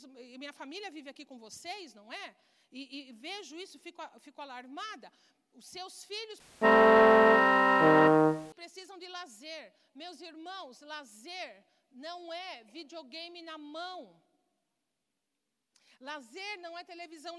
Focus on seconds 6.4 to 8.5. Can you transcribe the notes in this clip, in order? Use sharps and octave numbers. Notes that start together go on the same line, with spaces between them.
G3 A3 C4 A#5
D#3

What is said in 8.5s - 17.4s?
precisam de lazer. Meus irmãos, lazer não é videogame na mão. Lazer não é televisão